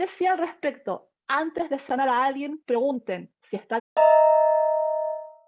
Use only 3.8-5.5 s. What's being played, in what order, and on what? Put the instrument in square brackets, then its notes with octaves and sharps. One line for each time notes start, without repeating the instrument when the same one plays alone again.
[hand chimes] D#5 E5 A#5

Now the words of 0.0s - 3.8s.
decía al respecto, antes de sanar a alguien, pregunten si está